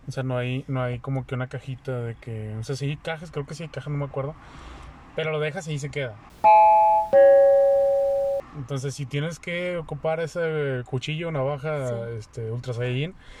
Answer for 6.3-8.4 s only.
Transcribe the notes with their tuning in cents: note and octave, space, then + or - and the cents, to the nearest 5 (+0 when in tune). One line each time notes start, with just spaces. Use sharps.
E5 +5 G#5 +45
C#5 +0 G5 +0